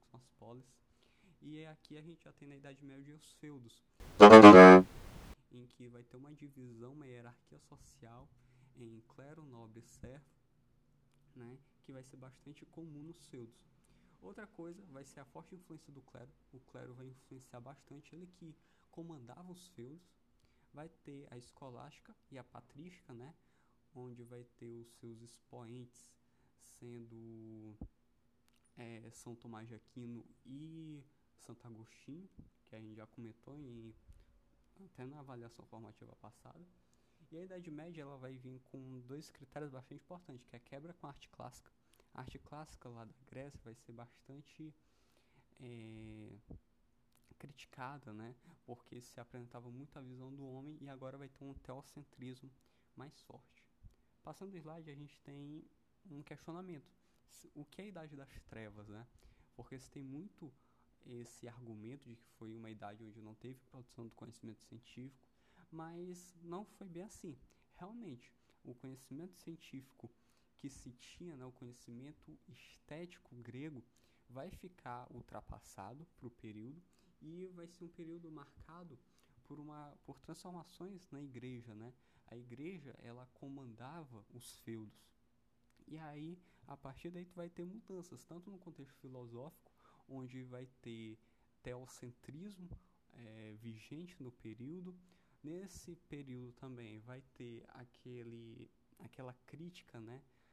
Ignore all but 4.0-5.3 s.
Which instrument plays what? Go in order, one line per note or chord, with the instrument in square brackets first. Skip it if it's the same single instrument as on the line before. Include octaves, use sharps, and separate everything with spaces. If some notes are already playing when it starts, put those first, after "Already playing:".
[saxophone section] G#2
A2
G#2
F#2